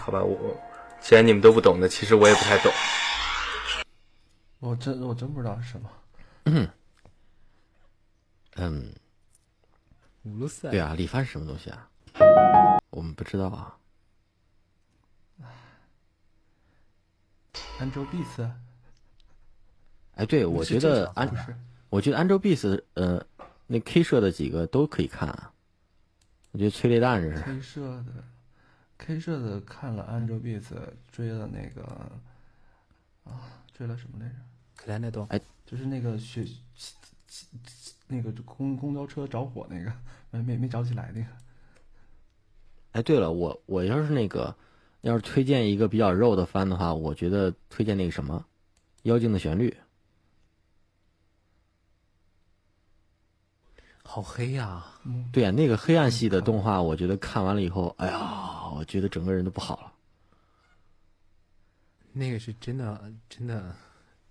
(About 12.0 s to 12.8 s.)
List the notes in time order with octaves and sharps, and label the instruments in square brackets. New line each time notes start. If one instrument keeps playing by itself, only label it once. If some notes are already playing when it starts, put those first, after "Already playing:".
[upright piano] D#5
F#5
G#5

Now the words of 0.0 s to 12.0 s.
好吧，我既然你们都不懂的，其实我也不太懂。我真我真不知道是什么。嗯，五路赛对啊，理发是什么东西啊？